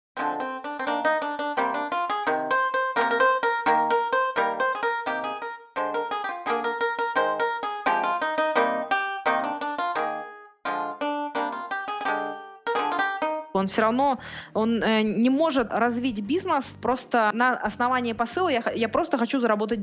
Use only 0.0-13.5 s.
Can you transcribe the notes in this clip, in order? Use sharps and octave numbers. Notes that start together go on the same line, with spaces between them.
D3 F3 G#3 C4
C4
D4
C4
D#3 A#3 D4
D#4
D4
D4
C3 G3 A#3 C4
D4
F4
G#4
C3 D#3
C5
C5
C3 G3 A#3 A#4
A#4
C5
A#4
D#3 A#3 A#4
A#4
C5
D#3 G3 A#3 A#4
C5
G#4
A#4
C3 D#3 A#3 G4
G#4
A#4
D3 G#3 C5
A#4
G#4
G4
F4
D3 G3 A#3 G#4
A#4
A#4
A#4
D#3 G#3 C5
A#4
G#4
C3 F3 G#3 G4
F4
D#4
D#4
C3 G3 A#3 D#4
G4
C3 D#3 A#3 D#4
D4
D4
F4
D#3 A#3 G#4
D3 F3 G#3 F4
D4
C3 G3 A#3 D4
F4
G4
G#4
G#4
D3 G#3 G4
A#4
D3 F3 A#3 G#4
F4
G4
D#4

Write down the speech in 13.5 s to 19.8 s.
Он все равно он, э, не может развить бизнес просто на основании посыла я, я просто хочу заработать